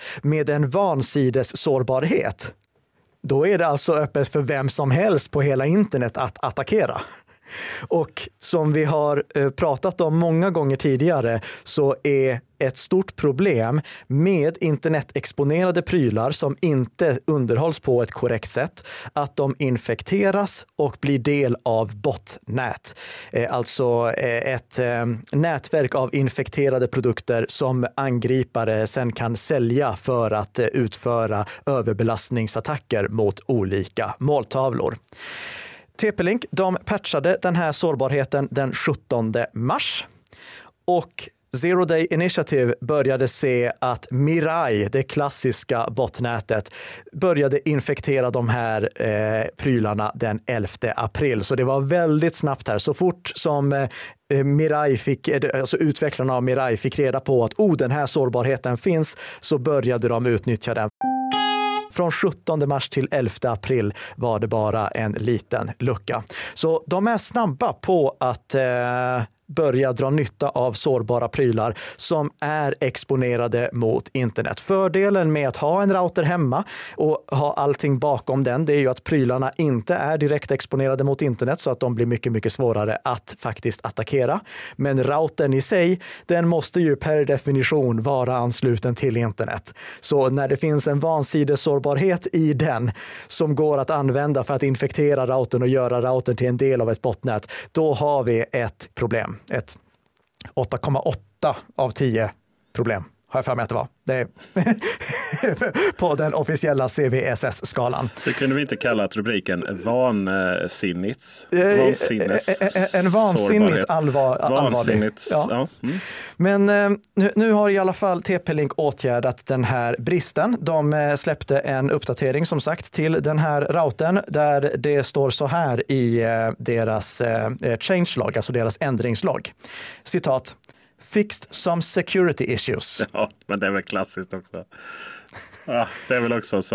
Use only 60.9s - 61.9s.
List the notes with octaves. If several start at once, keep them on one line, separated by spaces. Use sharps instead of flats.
C4 G5
G#4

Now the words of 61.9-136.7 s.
Från 17 mars till 11 april var det bara en liten lucka. Så de är snabba på att eh, börja dra nytta av sårbara prylar som är exponerade mot internet. Fördelen med att ha en router hemma och ha allting bakom den, det är ju att prylarna inte är direkt exponerade mot internet så att de blir mycket, mycket svårare att faktiskt attackera. Men routern i sig, den måste ju per definition vara ansluten till internet. Så när det finns en vansidessårbarhet i den som går att använda för att infektera routern och göra routern till en del av ett botnät, då har vi ett problem ett 8,8 av 10 problem har jag för mig att det var. Det på den officiella CVSS-skalan. Det kunde vi inte kalla rubriken vansinnigt? Vansinnes en vansinnigt allvar, Vansinnigt, ja. ja. Mm. Men nu, nu, har i alla fall TP-Link åtgärdat den här bristen. De eh, släppte en uppdatering som sagt till den här routern där det står så här i eh, deras eh, changelog, alltså deras ändringslog. Citat. Fixed some security issues. Ja, men det är väl klassiskt också. Ja, det är väl också så.